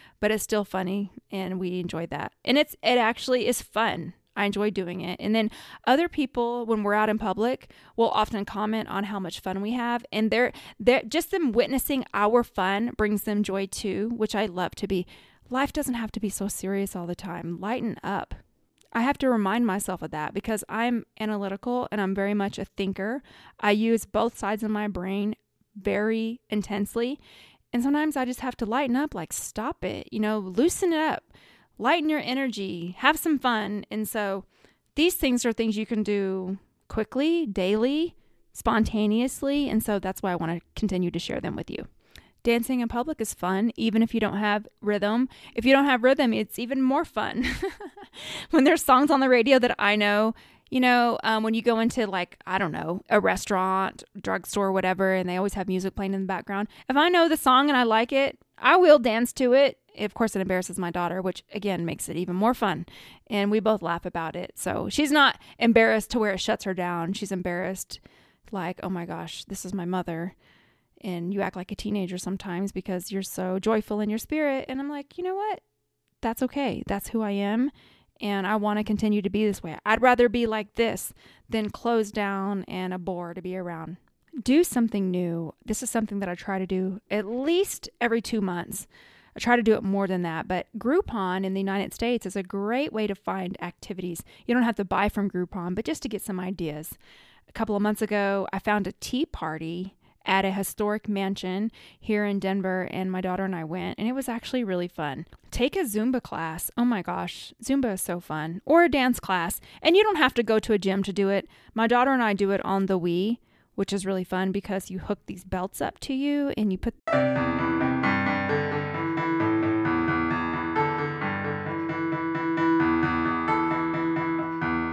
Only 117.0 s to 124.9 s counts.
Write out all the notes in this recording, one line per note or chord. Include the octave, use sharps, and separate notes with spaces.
E5
C3 D5
E2
E3
C3
G2
G2
D3
D3
E3
E3
A2
A2
E2
E2
E2
E3
D3 A4
D3
G2
D3
E3
E3
E3
E3
E3
E2
E2
E2
E3 A4
E3
E3
E3
E3
E2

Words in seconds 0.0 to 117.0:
but it's still funny and we enjoy that. And it's it actually is fun. I enjoy doing it. And then other people, when we're out in public, will often comment on how much fun we have. And they're, they're just them witnessing our fun brings them joy too, which I love to be. Life doesn't have to be so serious all the time. Lighten up. I have to remind myself of that because I'm analytical and I'm very much a thinker. I use both sides of my brain very intensely. And sometimes I just have to lighten up, like, stop it, you know, loosen it up lighten your energy, have some fun. And so these things are things you can do quickly, daily, spontaneously. And so that's why I want to continue to share them with you. Dancing in public is fun, even if you don't have rhythm. If you don't have rhythm, it's even more fun. when there's songs on the radio that I know, you know, um, when you go into like, I don't know, a restaurant, drugstore, whatever, and they always have music playing in the background. If I know the song and I like it, I will dance to it of course, it embarrasses my daughter, which again makes it even more fun. And we both laugh about it. So she's not embarrassed to where it shuts her down. She's embarrassed, like, oh my gosh, this is my mother. And you act like a teenager sometimes because you're so joyful in your spirit. And I'm like, you know what? That's okay. That's who I am. And I want to continue to be this way. I'd rather be like this than closed down and a bore to be around. Do something new. This is something that I try to do at least every two months. I try to do it more than that, but Groupon in the United States is a great way to find activities. You don't have to buy from Groupon, but just to get some ideas. A couple of months ago, I found a tea party at a historic mansion here in Denver, and my daughter and I went, and it was actually really fun. Take a Zumba class. Oh my gosh, Zumba is so fun. Or a dance class. And you don't have to go to a gym to do it. My daughter and I do it on the Wii, which is really fun because you hook these belts up to you and you put